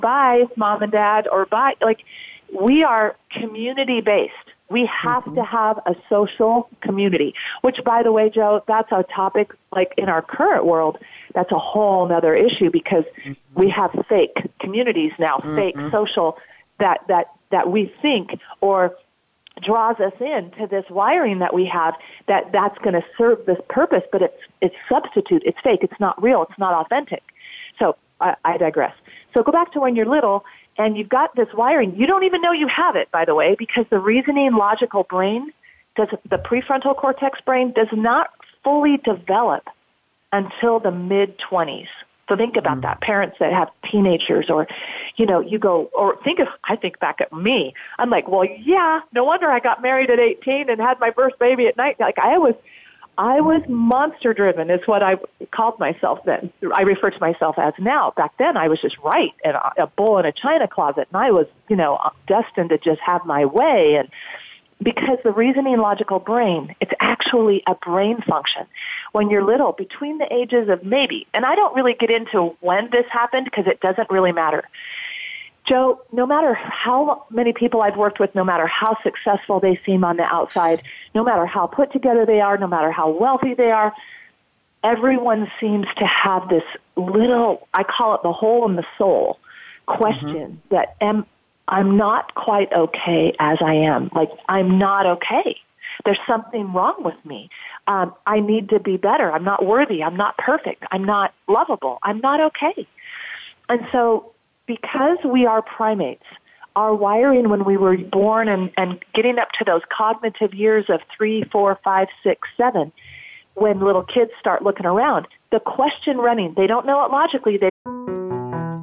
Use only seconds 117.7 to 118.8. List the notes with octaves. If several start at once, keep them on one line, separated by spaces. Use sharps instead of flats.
B3
F#3
B2
E3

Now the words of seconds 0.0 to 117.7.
Bye, mom and dad, or bye. Like we are community based. We have mm-hmm. to have a social community, which by the way, Joe, that's a topic like in our current world, that's a whole other issue because mm-hmm. we have fake communities now, mm-hmm. fake social that, that, that we think or draws us into this wiring that we have that that's going to serve this purpose, but it's, it's substitute. It's fake. It's not real. It's not authentic. So I, I digress. So go back to when you're little and you've got this wiring. You don't even know you have it, by the way, because the reasoning logical brain does the prefrontal cortex brain does not fully develop until the mid 20s. So think about mm. that. Parents that have teenagers or, you know, you go, or think of, I think back at me. I'm like, well, yeah, no wonder I got married at 18 and had my first baby at night. Like I was, I was monster driven is what I called myself then. I refer to myself as now. Back then I was just right and a bull in a china closet and I was, you know, uh, destined to just have my way and because the reasoning logical brain, it's actually a brain function. When you're little, between the ages of maybe, and I don't really get into when this happened because it doesn't really matter. Joe, no matter how many people I've worked with, no matter how successful they seem on the outside, no matter how put together they are, no matter how wealthy they are, everyone seems to have this little, I call it the hole in the soul question mm-hmm. that am, I'm not quite okay as I am. Like, I'm not okay. There's something wrong with me. Um, I need to be better. I'm not worthy. I'm not perfect. I'm not lovable. I'm not okay. And so because we are primates, our wiring when we were born and, and getting up to those cognitive years of three, four, five, six, seven, when little kids start looking around, the question running, they don't know it logically, they